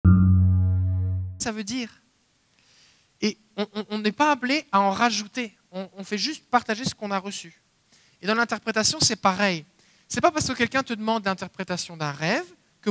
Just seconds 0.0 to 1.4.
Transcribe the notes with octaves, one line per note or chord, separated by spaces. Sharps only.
F#2